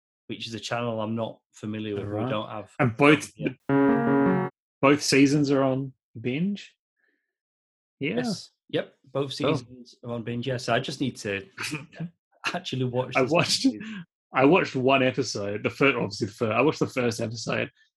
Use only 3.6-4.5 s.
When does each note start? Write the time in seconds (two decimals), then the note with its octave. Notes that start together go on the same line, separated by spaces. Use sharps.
3.69 C#3
3.89 A#3
4.07 C#3
4.26 F#3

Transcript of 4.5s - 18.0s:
both seasons are on binge. Yeah, Yes. Yep. Both Cool. seasons are on binge. Yes. I just need to actually watch. I watched-. I watched one episode. The first, obviously, the first. I watched the first episode.